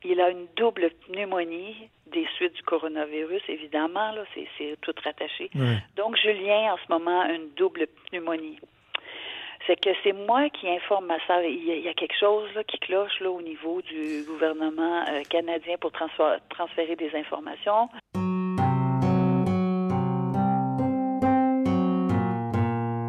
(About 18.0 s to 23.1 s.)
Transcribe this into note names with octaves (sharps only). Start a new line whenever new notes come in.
F#3
C3
F#3
F#3
C3
G3
C4
C4
F#3
A#2
A#2